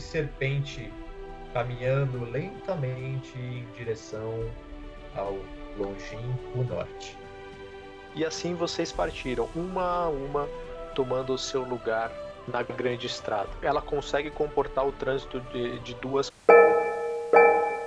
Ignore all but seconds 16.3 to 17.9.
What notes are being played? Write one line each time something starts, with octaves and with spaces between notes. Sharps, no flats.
A#4 D#5 G#5
A#4 D#5 G#5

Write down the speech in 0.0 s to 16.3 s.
serpente caminhando lentamente em direção ao longínquo norte. E assim vocês partiram, uma a uma, tomando o seu lugar na grande estrada. Ela consegue comportar o trânsito de, de duas